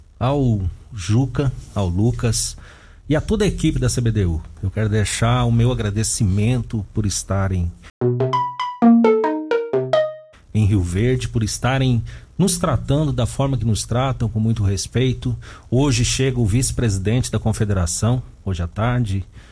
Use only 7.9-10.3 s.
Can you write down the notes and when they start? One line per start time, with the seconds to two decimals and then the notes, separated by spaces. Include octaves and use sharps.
8.01 B2
8.20 C3
8.33 B5
8.60 B5
8.82 A#3
9.04 A4
9.24 D#4
9.51 A#4
9.73 C3
9.93 D#5